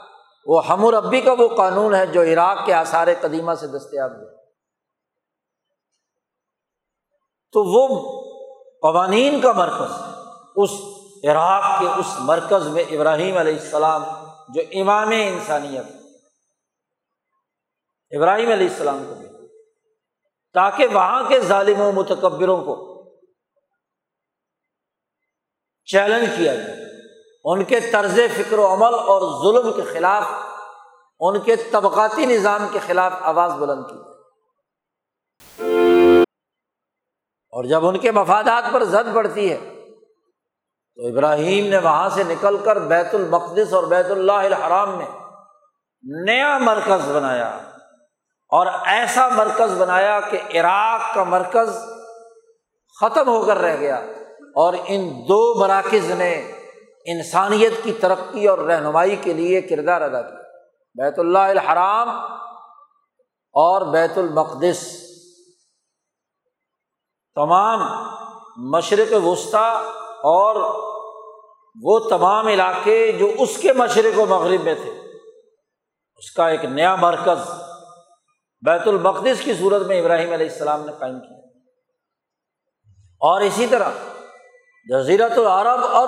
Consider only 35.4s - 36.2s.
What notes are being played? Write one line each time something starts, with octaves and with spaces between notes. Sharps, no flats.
G3 C4 F4 A4